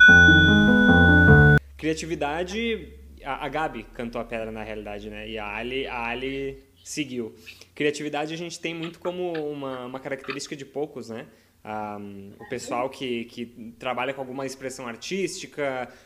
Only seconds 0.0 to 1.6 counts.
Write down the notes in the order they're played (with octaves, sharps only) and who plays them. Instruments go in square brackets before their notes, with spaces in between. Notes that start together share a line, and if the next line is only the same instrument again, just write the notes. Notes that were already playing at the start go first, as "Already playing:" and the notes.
Already playing: [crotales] F#6
[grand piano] F2
D#3
G#3
B3
F2
D4
D2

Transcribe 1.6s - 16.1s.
Criatividade, a, a Gabi cantou a pedra na realidade, né? E a Ali, a Ali seguiu. Criatividade a gente tem muito como uma, uma característica de poucos, né? Um, o pessoal que, que trabalha com alguma expressão artística,